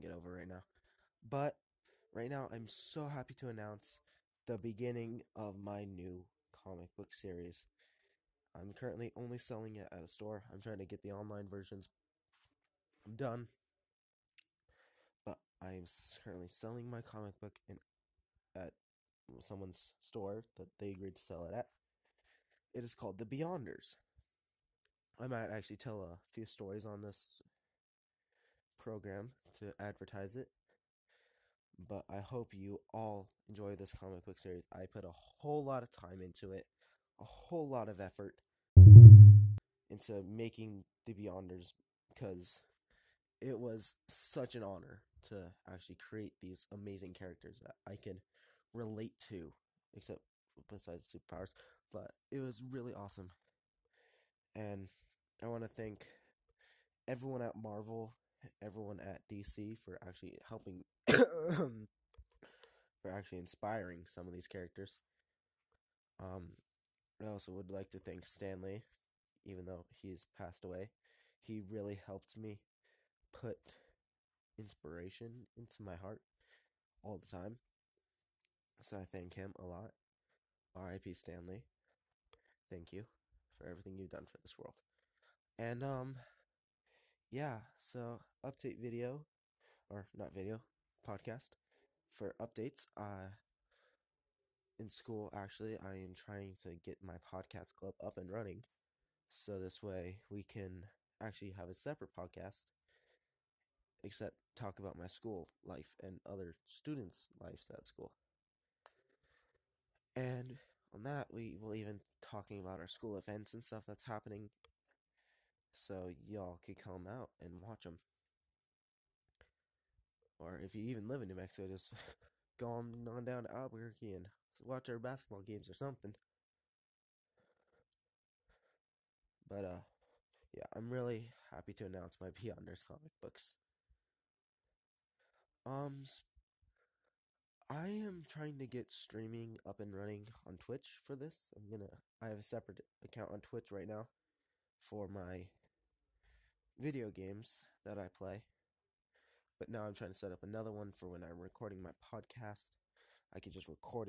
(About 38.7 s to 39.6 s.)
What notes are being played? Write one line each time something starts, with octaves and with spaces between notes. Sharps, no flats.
F#2
G#2
A#2
G#2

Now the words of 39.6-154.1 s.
into making The Beyonders because it was such an honor to actually create these amazing characters that I can relate to, except besides superpowers. But it was really awesome. And I want to thank everyone at Marvel, everyone at DC for actually helping, for actually inspiring some of these characters. Um, I also would like to thank Stan Lee, even though he's passed away. He really helped me put inspiration into my heart all the time. So I thank him a lot. R.I.P. Stan Lee. Thank you for everything you've done for this world. And um yeah, so update video or not video, podcast for updates. Uh in school actually I am trying to get my podcast club up and running so this way we can actually have a separate podcast except talk about my school life and other students' lives at school. And on that, we will even talking about our school events and stuff that's happening, so y'all could come out and watch them. Or if you even live in New Mexico, just go on, down to Albuquerque and watch our basketball games or something. But uh, yeah, I'm really happy to announce my Beyonders comic books um, I am trying to get streaming up and running on Twitch for this. I'm gonna. I have a separate account on Twitch right now for my video games that I play. But now I'm trying to set up another one for when I'm recording my podcast. I can just record